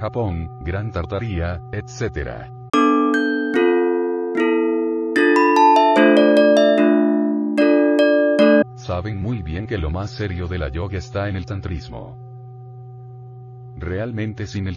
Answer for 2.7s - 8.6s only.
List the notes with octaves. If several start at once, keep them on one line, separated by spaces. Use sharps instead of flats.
B3 D4 A4 D6
G6
C4 F4 A4
B3 E4 A4
D4 F4 A4 A6
B5
A5
E5
A3 D4 F4 A4 C5
D5
D5
E5
A3 D4 F4
D4 F4 A4 D5
D5
A3 D4 A4 D5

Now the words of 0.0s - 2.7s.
Japón, Gran Tartaría, etc